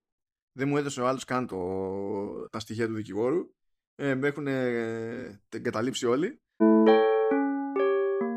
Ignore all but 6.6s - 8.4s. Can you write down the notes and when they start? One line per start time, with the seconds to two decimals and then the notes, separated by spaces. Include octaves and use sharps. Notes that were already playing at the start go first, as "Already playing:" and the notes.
Already playing: A3 E4
6.87 A4 C#5 G5
7.31 C#4
7.76 G4 C#5
8.21 A#3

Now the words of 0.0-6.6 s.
Δεν μου έδωσε ο άλλος καν το, τα στοιχεία του δικηγόρου ε, με έχουν ε, εγκαταλείψει όλοι.